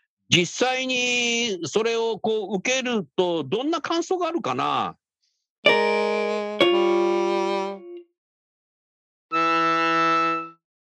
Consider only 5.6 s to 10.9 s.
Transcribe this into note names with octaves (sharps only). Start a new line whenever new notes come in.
G#3 A#4 D5
F4 C#5
G3
E3 E6